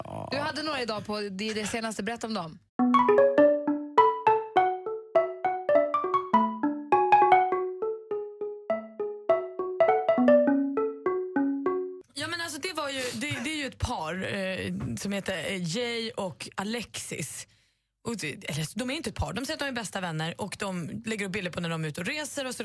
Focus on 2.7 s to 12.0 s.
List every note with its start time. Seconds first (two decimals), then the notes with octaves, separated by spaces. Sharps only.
2.79 B3
2.94 C#6
2.99 B5
3.09 G#4
3.18 C#5
3.38 D4 D5
3.68 D4
3.98 A4 B5
4.27 A4 A5
4.56 F#4 F#5
4.86 A4
5.15 F#4 E5
5.45 F#4 F#5
5.69 D5
5.75 D4 E5
5.94 D6
6.04 F#4
6.14 C#6
6.33 A3 B5
6.63 D4
6.92 F#4 G#5
7.12 G#5
7.22 F#4
7.32 F#5
7.52 F#4
7.82 A4
8.11 G#4
8.41 G#4
8.70 A3 E5
9.00 G#4
9.29 F#4 E5
9.59 F#4
9.80 E5
9.88 A4 F#5
10.09 E5
10.18 B3
10.28 D5
10.47 C#4
10.77 A4
11.06 F#4
11.36 C#4
11.66 F#4